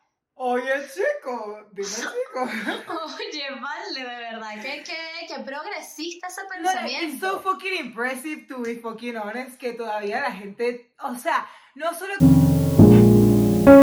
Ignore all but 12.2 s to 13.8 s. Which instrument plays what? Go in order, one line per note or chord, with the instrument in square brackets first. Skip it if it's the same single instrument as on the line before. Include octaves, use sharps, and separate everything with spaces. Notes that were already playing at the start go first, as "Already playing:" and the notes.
Already playing: [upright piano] F2 C3 D#3 C#4
A#1 A#2 G#3
C#4